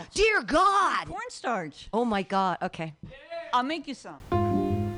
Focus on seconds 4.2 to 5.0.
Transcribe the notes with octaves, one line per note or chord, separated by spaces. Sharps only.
G#2 F4
G3 D4 G4
G#2